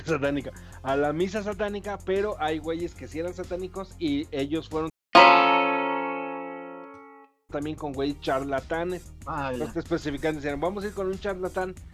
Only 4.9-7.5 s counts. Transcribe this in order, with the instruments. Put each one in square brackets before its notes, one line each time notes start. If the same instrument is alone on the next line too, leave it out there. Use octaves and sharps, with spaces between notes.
[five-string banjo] F3 B5 [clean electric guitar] C#4 A4 [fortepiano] C#5 A#5